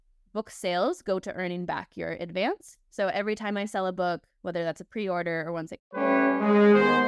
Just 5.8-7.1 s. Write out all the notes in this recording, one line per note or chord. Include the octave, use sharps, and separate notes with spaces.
G3 A3 C#4 G4 B4 C#5
G#3
D#2 D#3 B3 C5